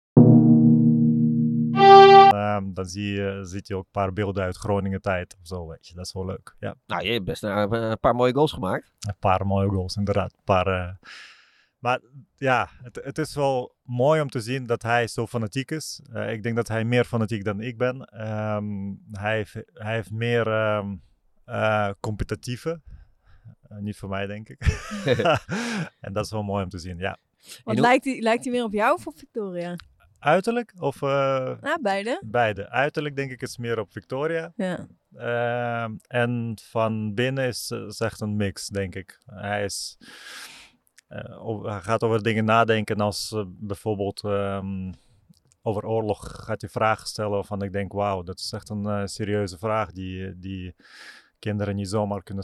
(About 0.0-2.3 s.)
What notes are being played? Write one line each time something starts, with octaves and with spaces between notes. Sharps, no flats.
B2 D#3 A#3
G4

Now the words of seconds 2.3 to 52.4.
ehm, dan zie je, ziet hij ook een paar beelden uit Groningen tijd of zo, weet je. Dat is wel leuk, ja. Nou, je hebt best een, een paar mooie goals gemaakt. Een paar mooie goals, inderdaad. Een paar, eh, Maar ja, het, het is wel mooi om te zien dat hij zo fanatiek is. Eh, ik denk dat hij meer fanatiek dan ik ben. Ehm, hij, heeft, hij heeft meer ehm, eh, competitieve. Eh, niet voor mij, denk ik. en dat is wel mooi om te zien, ja. Want lijkt hij, lijkt hij meer op jou of op Victoria? Uiterlijk of... eh, Ja, beide. Beide. Uiterlijk denk ik is meer op Victoria. Ja. Ehm, en van binnen is, is echt een mix, denk ik. Hij, is, over- hij gaat over dingen nadenken als eh, bijvoorbeeld ehm, over oorlog gaat hij vragen stellen waarvan ik denk, wauw, dat is echt een eh, serieuze vraag die, eh, die kinderen niet zomaar kunnen